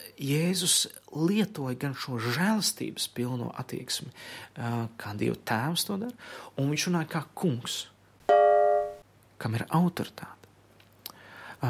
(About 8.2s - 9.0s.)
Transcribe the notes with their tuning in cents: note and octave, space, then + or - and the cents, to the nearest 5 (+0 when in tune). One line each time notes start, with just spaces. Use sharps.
G#4 +0 D5 +25 F5 +0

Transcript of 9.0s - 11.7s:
kam ir autoritāte.